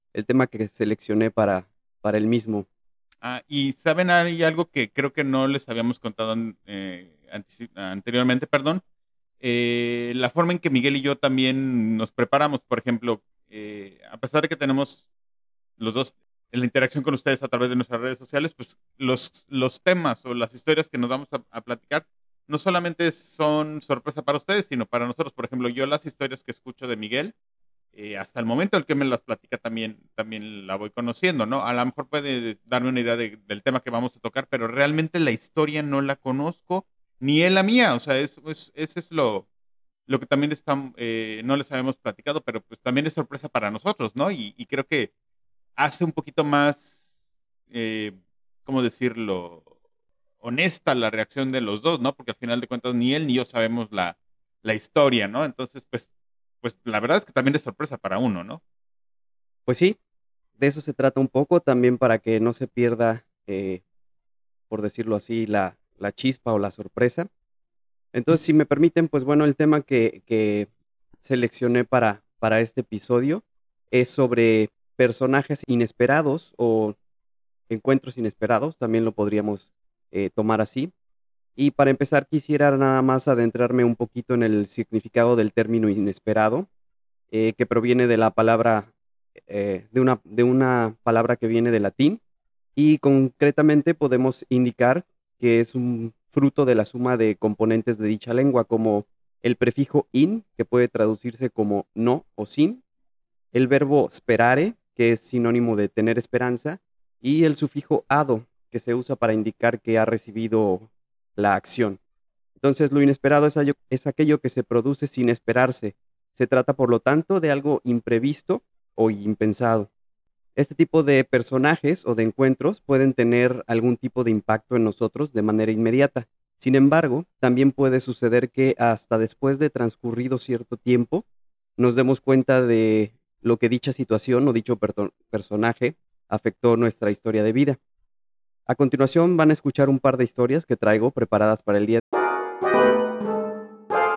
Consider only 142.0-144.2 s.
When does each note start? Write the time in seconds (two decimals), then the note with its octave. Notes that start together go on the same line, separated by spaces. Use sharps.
142.13 E4 F#4 G#4 A#4 D5
142.62 F#4 G4 D5 D#5
142.74 A3 B3 D#4 G4 B4
143.21 G#3 A4
143.90 G#4 A4 C5 D5 F5